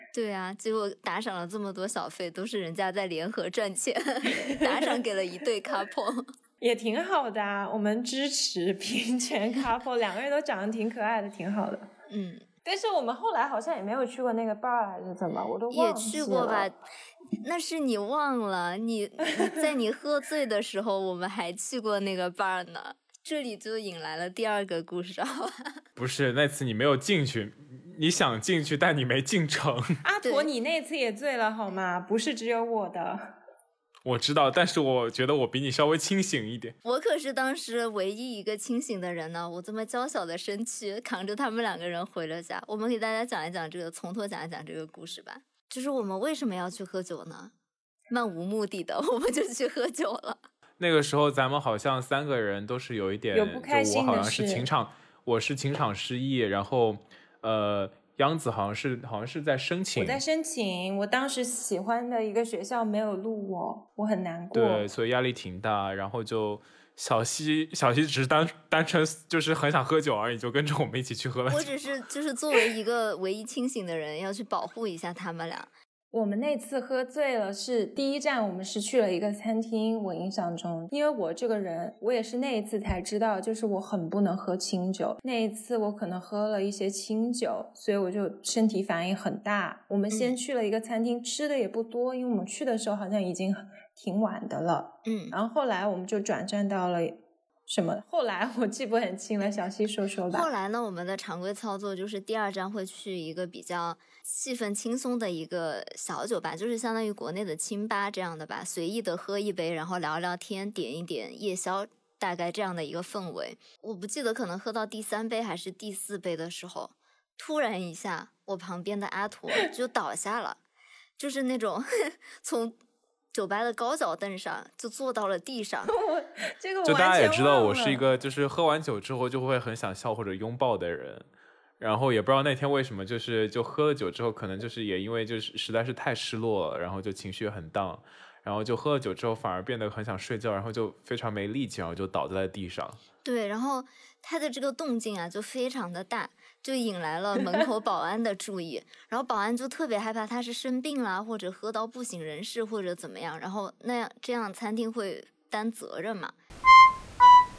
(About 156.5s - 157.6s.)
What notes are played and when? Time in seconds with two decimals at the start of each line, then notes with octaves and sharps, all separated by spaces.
156.66 C6
157.21 B5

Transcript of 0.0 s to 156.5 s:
对啊，结果打赏了这么多小费，都是人家在联合赚钱，打赏给了一对 couple，也挺好的啊。我们支持平权 couple，两个人都长得挺可爱的，挺好的。嗯。但是我们后来好像也没有去过那个 bar 还是怎么，我都忘了也去过吧？那是你忘了？你 在你喝醉的时候，我们还去过那个 bar 呢。这里就引来了第二个故事，好吧？不是那次你没有进去，你想进去，但你没进城。阿婆，你那次也醉了好吗？不是只有我的。我知道，但是我觉得我比你稍微清醒一点。我可是当时唯一一个清醒的人呢，我这么娇小的身躯扛着他们两个人回了家。我们给大家讲一讲这个，从头讲一讲这个故事吧。就是我们为什么要去喝酒呢？漫无目的的， 我们就去喝酒了。那个时候咱们好像三个人都是有一点，有不开心我好像是情场，我是情场失意，然后呃。央子好像是好像是在申请，我在申请，我当时喜欢的一个学校没有录我，我很难过。对，所以压力挺大。然后就小西，小西只是单单纯就是很想喝酒而已，就跟着我们一起去喝了。我只是就是作为一个唯一清醒的人，要去保护一下他们俩。我们那次喝醉了，是第一站，我们是去了一个餐厅。我印象中，因为我这个人，我也是那一次才知道，就是我很不能喝清酒。那一次我可能喝了一些清酒，所以我就身体反应很大。我们先去了一个餐厅，吃的也不多，因为我们去的时候好像已经挺晚的了。嗯，然后后来我们就转战到了。什么？后来我记不很清了，小西说说吧。后来呢，我们的常规操作就是第二站会去一个比较气氛轻松的一个小酒吧，就是相当于国内的清吧这样的吧，随意的喝一杯，然后聊聊天，点一点夜宵，大概这样的一个氛围。我不记得可能喝到第三杯还是第四杯的时候，突然一下，我旁边的阿驼就倒下了，就是那种从。酒吧的高脚凳上就坐到了地上，这个就大家也知道，我是一个就是喝完酒之后就会很想笑或者拥抱的人，然后也不知道那天为什么，就是就喝了酒之后，可能就是也因为就是实在是太失落了，然后就情绪很荡，然后就喝了酒之后反而变得很想睡觉，然后就非常没力气，然后就倒在了地上。对，然后他的这个动静啊就非常的大。就引来了门口保安的注意，然后保安就特别害怕他是生病啦，或者喝到不省人事，或者怎么样，然后那样这样餐厅会担责任嘛？